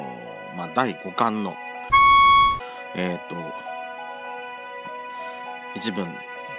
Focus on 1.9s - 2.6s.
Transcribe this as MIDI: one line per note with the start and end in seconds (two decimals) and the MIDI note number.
1.93 2.56 85